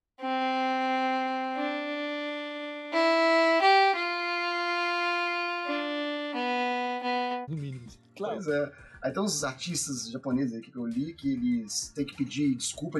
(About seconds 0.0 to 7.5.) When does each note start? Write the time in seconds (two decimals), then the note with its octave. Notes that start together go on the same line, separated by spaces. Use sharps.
0.21 C4
1.57 D4
2.93 E4
3.61 G4
3.96 F4
5.66 D4
6.34 B3
7.03 B3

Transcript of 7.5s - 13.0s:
no mínimo. Claro. Pois é. Aí tem uns artistas japoneses aqui que eu li que eles têm que pedir desculpa